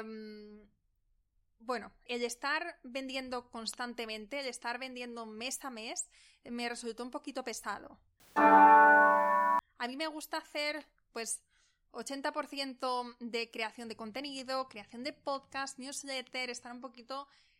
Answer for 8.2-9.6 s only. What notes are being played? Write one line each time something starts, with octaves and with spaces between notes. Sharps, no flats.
G3 A3 D4 A5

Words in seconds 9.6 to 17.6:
A mí me gusta hacer, pues, 80% de creación de contenido, creación de podcast, newsletter, estar un poquito